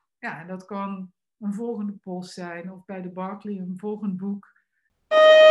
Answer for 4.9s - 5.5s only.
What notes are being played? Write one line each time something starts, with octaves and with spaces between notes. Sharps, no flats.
D#5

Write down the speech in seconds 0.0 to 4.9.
Ja, en dat kan een volgende post zijn of bij de Barclay een volgend boek